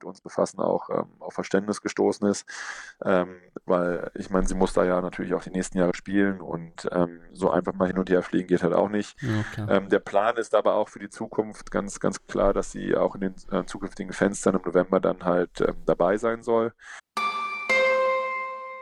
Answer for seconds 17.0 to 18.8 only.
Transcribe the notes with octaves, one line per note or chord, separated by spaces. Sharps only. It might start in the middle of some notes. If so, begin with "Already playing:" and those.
D6
C5